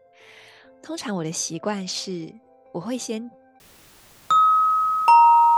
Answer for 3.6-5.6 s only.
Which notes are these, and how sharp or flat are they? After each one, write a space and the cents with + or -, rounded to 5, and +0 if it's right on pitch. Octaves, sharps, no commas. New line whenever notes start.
D#6 +40
A#5 +5